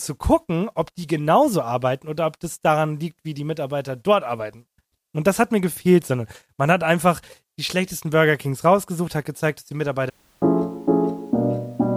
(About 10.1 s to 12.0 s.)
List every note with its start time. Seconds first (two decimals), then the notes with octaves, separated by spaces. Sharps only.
10.42 F3 A3 C#4 E4 G#4
10.87 F3 A3 C#4 E4 G#4
11.33 B2 G3 A#3 D4
11.79 B2 G3